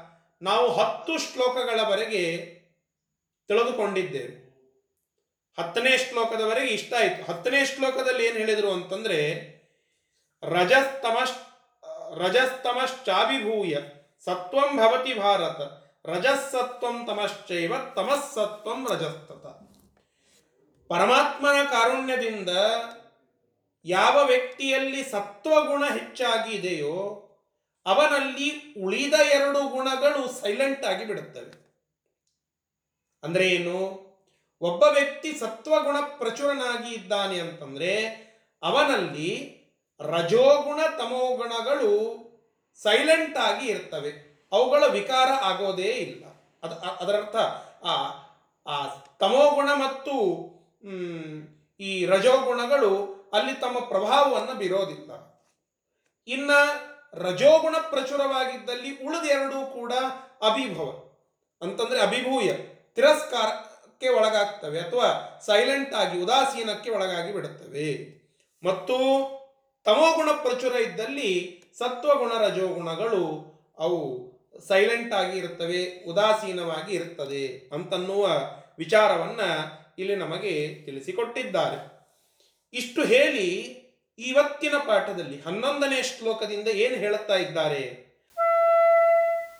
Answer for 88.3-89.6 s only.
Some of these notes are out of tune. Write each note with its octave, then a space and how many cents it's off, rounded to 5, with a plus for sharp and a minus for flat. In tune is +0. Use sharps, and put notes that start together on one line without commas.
E5 +30